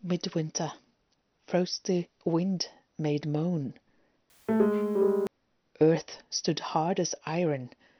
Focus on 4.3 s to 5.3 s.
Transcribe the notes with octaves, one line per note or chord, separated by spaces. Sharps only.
A3
G#3
G3
G#3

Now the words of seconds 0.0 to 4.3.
midwinter, frosty wind made moan.